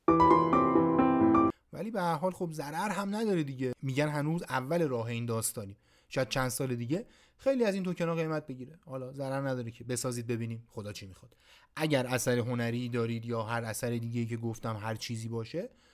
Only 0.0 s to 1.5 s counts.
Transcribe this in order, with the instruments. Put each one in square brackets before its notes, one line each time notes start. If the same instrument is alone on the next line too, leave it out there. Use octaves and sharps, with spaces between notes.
[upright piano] E3 D6
B5
E3 C6
C4 D6
E3
C4
A2
D6